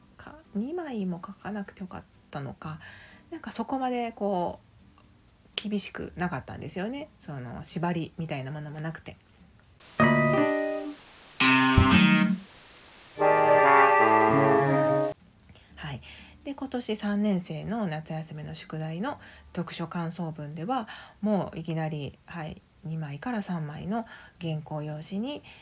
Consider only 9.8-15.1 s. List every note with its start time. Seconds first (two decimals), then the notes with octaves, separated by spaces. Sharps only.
10.00 D2 A#2 D#5 B5
10.33 D4 G4
11.41 C3
11.77 G2
11.92 D#3 F#3 G3 A3
13.19 D#3 G4 G#4 D5 A5
13.63 C#3
13.99 A2
14.31 C#3
14.67 D#4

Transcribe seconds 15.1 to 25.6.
はい、で今年3年生の夏休みの宿題の 読書感想文では もういきなり、はい、2枚から3枚の 原稿用紙に